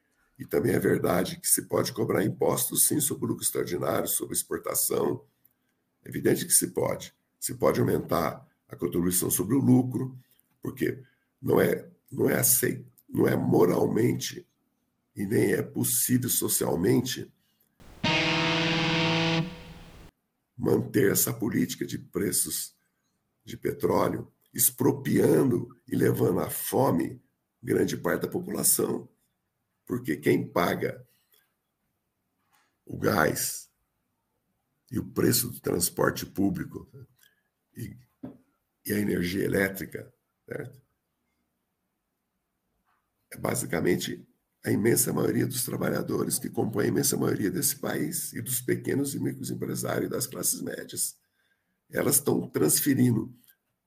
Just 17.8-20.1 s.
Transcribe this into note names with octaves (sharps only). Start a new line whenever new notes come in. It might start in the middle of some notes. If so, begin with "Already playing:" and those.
E3 D#4